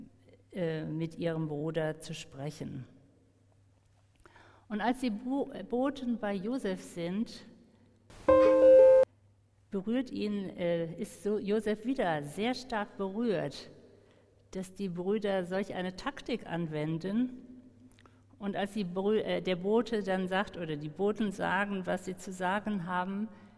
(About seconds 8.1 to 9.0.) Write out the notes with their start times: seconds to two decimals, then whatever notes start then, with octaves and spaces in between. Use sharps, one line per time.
8.28 D#4 C5
8.45 A4
8.62 C5
8.79 A4